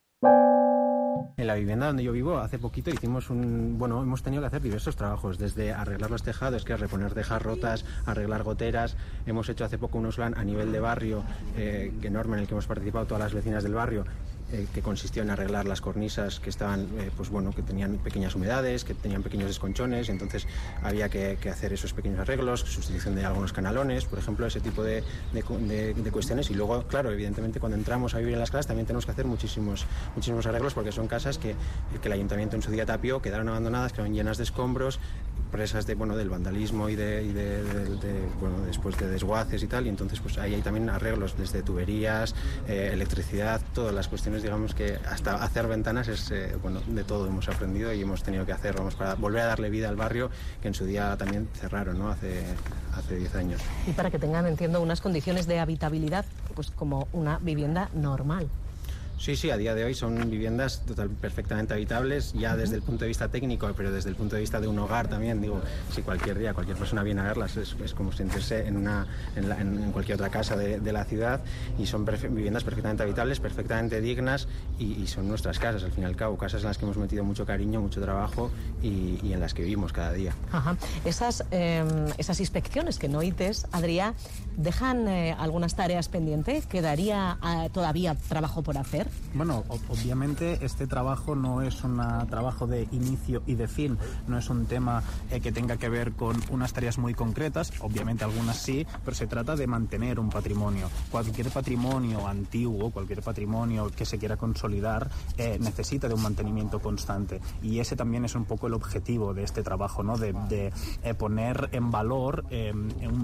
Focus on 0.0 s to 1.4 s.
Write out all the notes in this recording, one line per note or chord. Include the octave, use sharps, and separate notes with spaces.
B3 C5 D5 G5 G#5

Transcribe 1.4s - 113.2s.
En la vivienda donde yo vivo, hace poquito hicimos un. Bueno, hemos tenido que hacer diversos trabajos, desde arreglar los tejados, que es reponer tejas rotas, arreglar goteras. Hemos hecho hace poco unos plan a nivel de barrio eh, enorme en el que hemos participado todas las vecinas del barrio eh, que consistió en arreglar las cornisas que estaban, eh, pues bueno, que tenían pequeñas humedades, que tenían pequeños desconchones, entonces había que, hacer esos pequeños arreglos, sustitución de algunos canalones, por ejemplo, ese tipo de, de, cuestiones. Y luego, claro, evidentemente cuando entramos a vivir en las casas también tenemos que hacer muchísimos, muchísimos arreglos porque son casas que, el ayuntamiento en su día tapió, quedaron abandonadas, quedaron llenas de escombros, presas de, bueno, del vandalismo y, de, y de, bueno, después de desguaces y tal, y entonces pues ahí hay también arreglos desde tuberías, eh, electricidad, todas las cuestiones, digamos que hasta hacer ventanas es, eh, bueno, de todo hemos aprendido y hemos tenido que hacer, vamos, para volver a darle vida al barrio que en su día también cerraron, ¿no? Hace, hace 10 años. Y para que tengan, entiendo, unas condiciones de habitabilidad, pues como una vivienda normal. Sí, sí, a día de hoy son viviendas total, perfectamente habitables, ya desde el punto de vista técnico, pero desde el punto de vista de un hogar también. Digo, si cualquier día cualquier persona viene a verlas, es, como sentirse en, una, en, cualquier otra casa de, la ciudad y son viviendas perfectamente habitables, perfectamente dignas y, son nuestras casas, al fin y al cabo, casas en las que hemos metido mucho cariño, mucho trabajo y, en las que vivimos cada día. Ajá. Esas, em, esas inspecciones que no ITES, Adrià, ¿dejan eh, algunas tareas pendientes? ¿Quedaría eh, todavía trabajo por hacer? Bueno, obviamente este trabajo no es un trabajo de inicio y de fin, no es un tema eh, que tenga que ver con unas tareas muy concretas, obviamente algunas sí, pero se trata de mantener un patrimonio. Cualquier patrimonio antiguo, cualquier patrimonio que se quiera consolidar, eh, necesita de un mantenimiento constante. Y ese también es un poco el objetivo de este trabajo, ¿no? de, eh, poner en valor